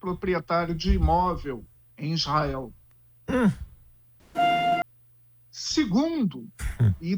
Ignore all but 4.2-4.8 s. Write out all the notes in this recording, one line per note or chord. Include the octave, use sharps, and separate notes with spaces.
F5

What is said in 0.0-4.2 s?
proprietário de imóvel em Israel. Hum.